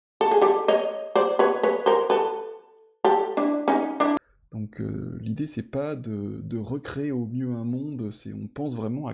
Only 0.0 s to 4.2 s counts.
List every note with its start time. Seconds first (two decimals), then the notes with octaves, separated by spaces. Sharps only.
0.21 A4
0.31 G#4
0.41 G4 A4
0.68 C#5 D#5
1.15 C5 D5
1.39 B4 C#5
1.63 B4 C#5
1.86 A#4 C5
2.10 A4 B4
3.04 G4 A4
3.37 D4 E4
3.68 C#4 D#4
4.00 D4 E4